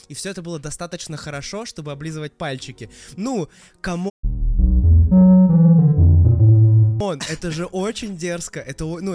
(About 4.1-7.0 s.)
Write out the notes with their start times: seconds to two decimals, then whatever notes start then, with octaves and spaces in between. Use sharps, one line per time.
4.23 D#1
4.58 B1
4.83 E2
5.11 F#3
5.49 E3
5.78 D3
5.97 F2
6.24 A#2
6.38 A2